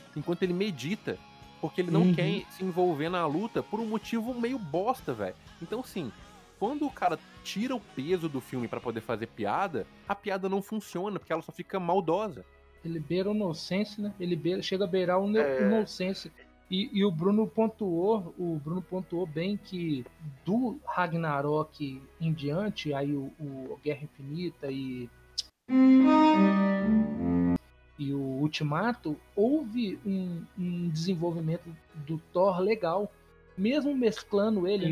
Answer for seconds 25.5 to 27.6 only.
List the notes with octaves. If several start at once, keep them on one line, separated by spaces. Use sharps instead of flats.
C4
D#4
G3
D2
F2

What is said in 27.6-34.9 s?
e o Ultimato, houve um, um desenvolvimento do Thor legal. Mesmo mesclando ele, Sim.